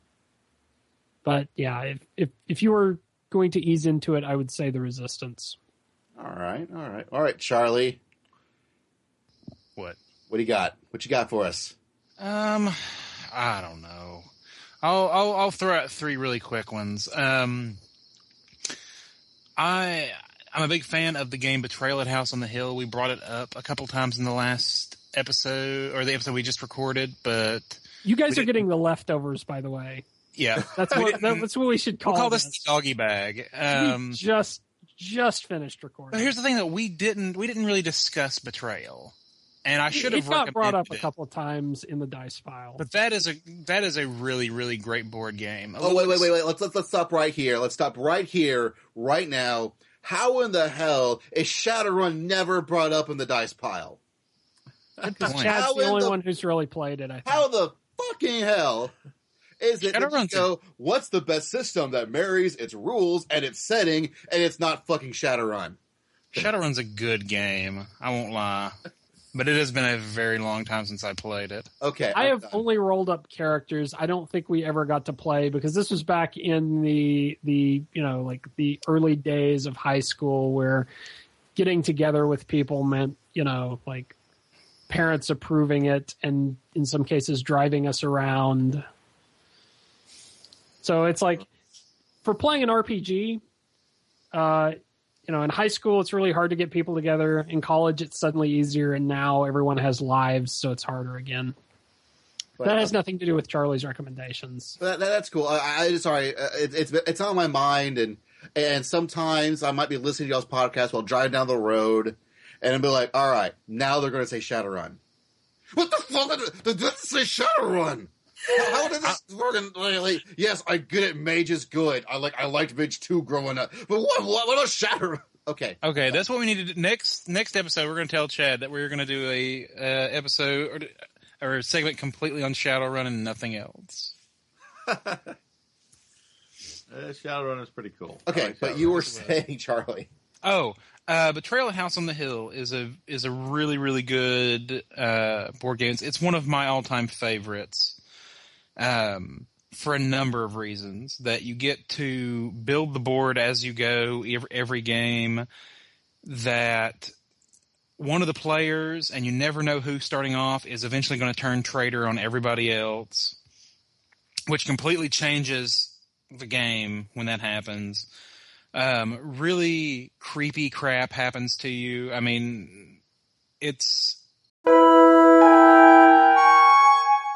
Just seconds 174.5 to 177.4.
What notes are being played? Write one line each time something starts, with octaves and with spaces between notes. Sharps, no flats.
E4 B4 B5
A#4 G5 G#5
C#6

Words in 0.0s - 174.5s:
But yeah, if if if you were going to ease into it, I would say the resistance. All right, all right, all right, Charlie. What? What do you got? What you got for us? Um, I don't know. I'll I'll, I'll throw out three really quick ones. Um, I I'm a big fan of the game Betrayal at House on the Hill. We brought it up a couple times in the last episode or the episode we just recorded, but You guys are getting the leftovers, by the way. Yeah, That's what didn't- that's what we should call, we'll call this this. the doggy bag. Um, we just just finished but recording. here's the thing that we didn't we didn't really discuss Betrayal, and I should have got brought up a couple of times in the dice pile. But that is a that is a really really great board game. Oh wait, wait, wait, wait. Let's let's let's stop right here. Let's stop right here, right now. How in the hell is Shadowrun never brought up in the dice pile? Good. Chad's the only the- one who's really played it. I think. How the fucking hell is it that you Shadowrun's a- go, what's the best system that marries its rules and its setting and it's not fucking Shadowrun? Shadowrun's a good game. I won't lie, but it has been a very long time since I played it. Okay. I I'm have done. only rolled up characters. I don't think we ever got to play because this was back in the the you know like the early days of high school where getting together with people meant you know like parents approving it and in some cases driving us around. So it's like for playing an RPG, uh, you know, in high school it's really hard to get people together. In college it's suddenly easier, and now everyone has lives, so it's harder again. But- that has nothing to do with Charlie's recommendations. That, that- that's cool. I, I sorry, uh, it, it's it's on my mind, and and sometimes I might be listening to y'all's podcast while driving down the road, and I'll be like, all right, now they're going to say Shadowrun. What the fuck? Did, did this say Shadowrun? How did this fucking like, yes, I good at Mage is good. I like I liked Mage two growing up, but what what, what about Shatter? Okay, Okay, that's what we need to do. Next next episode, we're going to tell Chad that we're going to do a uh, episode or, or a segment completely on Shadowrun and nothing else. Uh, Shadowrun is pretty cool. Okay, like but you were saying Charlie. Oh, uh, Betrayal at House on the Hill is a is a really really good uh, board game. It's, it's one of my all time favorites, um, for a number of reasons. That you get to build the board as you go every, game. That one of the players, and you never know who starting off is eventually going to turn traitor on everybody else, which completely changes the game when that happens um, really creepy crap happens to you. I mean, it's